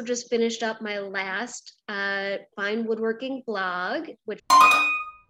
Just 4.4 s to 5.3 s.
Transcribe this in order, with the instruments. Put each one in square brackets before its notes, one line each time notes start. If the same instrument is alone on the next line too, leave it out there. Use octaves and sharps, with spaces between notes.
[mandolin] C6
D#6
D#6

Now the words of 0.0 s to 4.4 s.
just finished up my last uh, fine woodworking blog, which